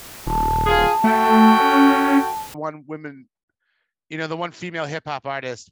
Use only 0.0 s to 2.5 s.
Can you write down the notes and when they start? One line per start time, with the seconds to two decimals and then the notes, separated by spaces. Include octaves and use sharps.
0.27 D#1 A5
0.66 F4 G#4
1.04 A3 F#4 A4 G5
1.60 C#4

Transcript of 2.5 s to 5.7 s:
one women, you know, the one female hip hop artist.